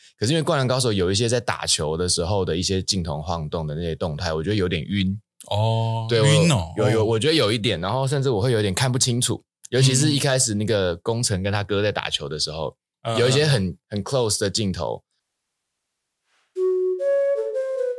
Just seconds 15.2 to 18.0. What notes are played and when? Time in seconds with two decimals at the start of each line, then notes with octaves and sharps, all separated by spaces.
16.56 F#4
16.99 C#5
17.36 A4
17.54 C5
17.78 B4